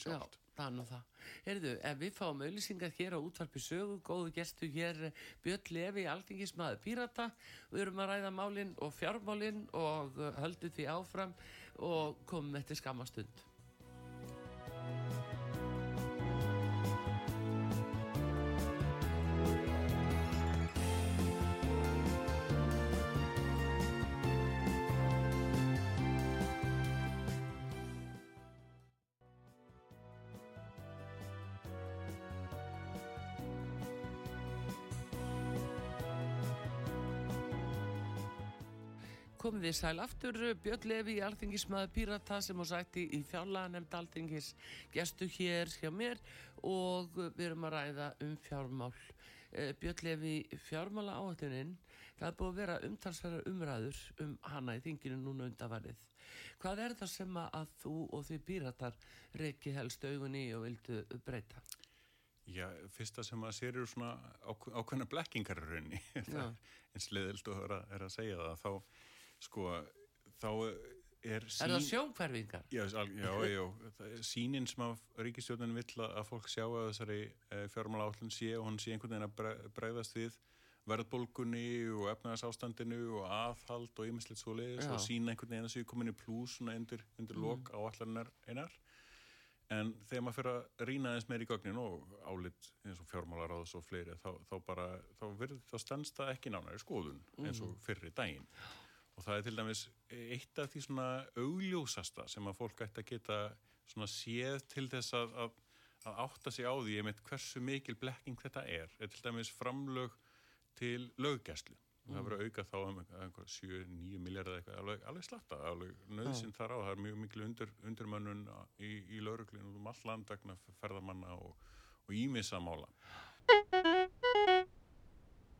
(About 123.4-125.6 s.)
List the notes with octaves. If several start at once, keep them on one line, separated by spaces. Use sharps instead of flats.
B4
G#4
F#4
E4
F#4
B4
G#4
F#4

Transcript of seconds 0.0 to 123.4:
Já, sjálft. er nú það. Heyrðu, ef við fáum auðlýsingar hér á útvarpi sögu, góðu gestu hér Björn Lefi, alþingismæður Pírata, við erum að ræða málinn og fjármálinn og uh, höldum því áfram og komum eftir skamastund. Þið sæl aftur Björn Levi, alþingismæður Pírata sem á sætti í fjárlega nefnd alþingis gestu hér hjá mér og við erum að ræða um fjármál. Eh, Björn Levi, fjármála áhættunin það er búið að vera umtalsverðar umræður um hana í þinginu núna undavarið hvað er það sem að þú og því Píratar reiki helst augunni og vildu breyta? Já, fyrsta sem að sér eru svona ákveðna blekkingar í rauninni, eins leðilt og er að segja það, þá sko, þá er sín... Er það sjónkverfingar? Já, já, já, sínin sem að ríkistjóðin vill að fólk sjá að þessari eh, fjármála átlun sé og hann sé einhvern veginn að bregðast við verðbólgunni og efnaðarsástandinu og aðhald og ymislegt svo leiðis og sína einhvern veginn að séu komin í plús undir, undir mm. lok á allar einar En þegar maður fyrir að rýna eins meir í gögnin og álit eins og fjármálaráðs og fleiri þá, þá bara, þá þá stannst það ekki nánari skoðun eins og mm. fyrri daginn. Og það er til dæmis eitt af því svona augljósasta sem að fólk ætti að geta svona séð til þess að, að, að átta sig á því einmitt hversu mikil blekking þetta er, er til dæmis framlög til löggæslu. Það verður auka þá um 7-9 miljardar eitthvað, alveg, alveg slatta alveg nöðsinn þar á, það er mjög miklu undir, undirmönnun í, í lauruglinu um all land vegna ferðamanna og ímissa mála.